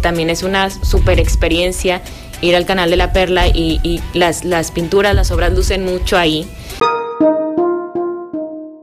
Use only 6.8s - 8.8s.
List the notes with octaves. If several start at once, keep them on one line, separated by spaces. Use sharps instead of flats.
A#4 D#6
D#4
F4
F4
D#4